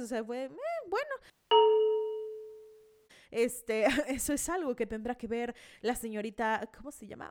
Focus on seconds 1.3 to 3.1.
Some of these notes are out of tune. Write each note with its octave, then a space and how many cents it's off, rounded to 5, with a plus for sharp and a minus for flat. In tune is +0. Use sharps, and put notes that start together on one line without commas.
A4 -25 A#5 -5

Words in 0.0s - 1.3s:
O sea, fue, eh, bueno,